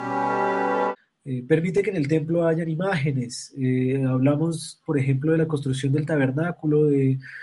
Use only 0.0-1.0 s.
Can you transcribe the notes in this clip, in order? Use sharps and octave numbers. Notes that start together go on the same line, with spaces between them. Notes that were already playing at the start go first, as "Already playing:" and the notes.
Already playing: B2 G3 C#4 G4
B4
A4
B4
A4
B4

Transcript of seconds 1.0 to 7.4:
eh, permite que en el templo hayan imágenes? Eh, hablamos, por ejemplo, de la construcción del tabernáculo de,